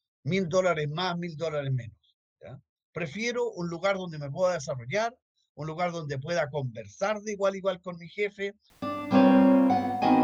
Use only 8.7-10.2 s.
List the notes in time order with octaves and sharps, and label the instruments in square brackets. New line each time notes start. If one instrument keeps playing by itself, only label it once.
[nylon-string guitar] D4
G3 A#3 C4 F4 B4 C#5
B3 F#5
D#3 B3 C4 F#4 D#5 G#5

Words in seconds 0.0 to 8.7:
mil dólares más, mil dólares menos. Prefiero un lugar donde me pueda desarrollar, un lugar donde pueda conversar de igual a igual con mi jefe,